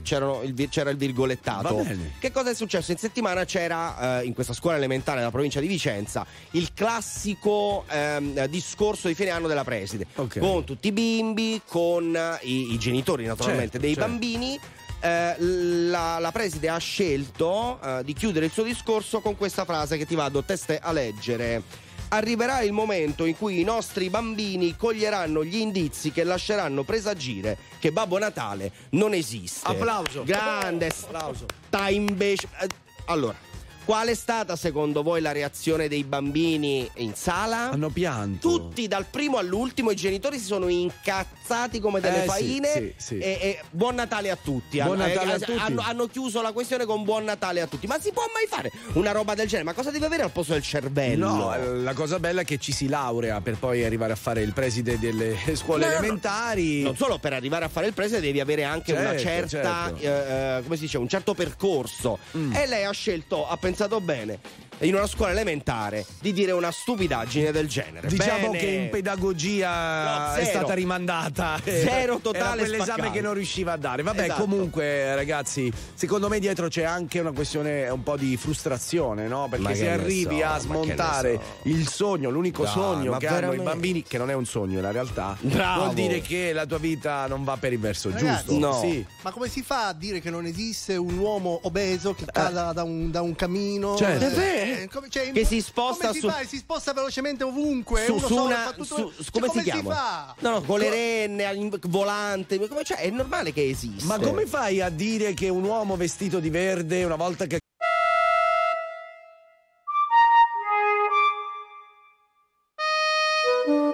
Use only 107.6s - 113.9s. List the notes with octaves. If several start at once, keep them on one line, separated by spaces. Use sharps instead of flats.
E5 F5
D6
A#5
G#4
D6
D#5
B4
D4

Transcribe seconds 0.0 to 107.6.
c'erano il c'era il virgolettato. Che cosa è successo? In settimana c'era eh, in questa scuola elementare della provincia di Vicenza il classico ehm, discorso di fine anno della preside. Ok. Con tutti i bimbi, con i, i genitori naturalmente Certo, dei certo. bambini. Eh, la, la preside ha scelto eh, di chiudere il suo discorso con questa frase che ti vado teste a leggere. Arriverà il momento in cui i nostri bambini coglieranno gli indizi che lasceranno presagire che Babbo Natale non esiste. Applauso. Grande. Applauso. Sta invece. eh, Allora, qual è stata secondo voi la reazione dei bambini in sala? Hanno pianto. Tutti dal primo all'ultimo i genitori si sono incazzati come delle Eh, sì, faine sì, sì. E, e buon Natale a tutti. Buon Hanno- Natale eh, a tutti. Hanno, hanno chiuso la questione con buon Natale a tutti. Ma si può mai fare una roba del genere? Ma cosa deve avere al posto del cervello? No, eh, la cosa bella è che ci si laurea per poi arrivare a fare il preside delle scuole No, no, no. elementari. Non solo per arrivare a fare il preside devi avere anche una Certo, certa, certo. eh, eh, come si dice, un certo percorso. E lei ha scelto, ha pensato bene, in una scuola elementare, di dire una stupidaggine del genere. Diciamo Bene. che in pedagogia No, è stata rimandata. Zero totale Era quell'esame spaccato. che non riusciva a dare. Vabbè, Esatto. comunque, ragazzi, secondo me dietro c'è anche una questione, un po' di frustrazione, no? Perché se arrivi so, a smontare so. il sogno, l'unico Dai, sogno che hanno i veramente? bambini, che non è un sogno in realtà, Bravo. vuol dire che la tua vita non va per il verso Ragazzi, giusto. no. Sì. Ma come si fa a dire che non esiste un uomo obeso che cala da, un, da un camino? Certo. È vero. Come- cioè, Che si sposta come si su- fa? Si sposta velocemente ovunque. Su, uno su solo una. tutto- su- cioè, come, si come chiama? fa? No, no, con le renne, al volante. Cioè, è normale che esista. Ma come fai a dire che un uomo vestito di verde, una volta che ha